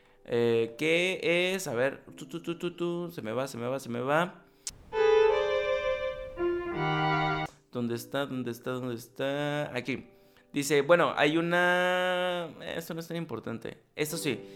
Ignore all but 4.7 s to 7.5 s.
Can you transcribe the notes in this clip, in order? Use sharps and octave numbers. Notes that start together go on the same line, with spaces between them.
G#4 A4 B4
C5 D5
F4
D#3 G4 F5 F#5 B5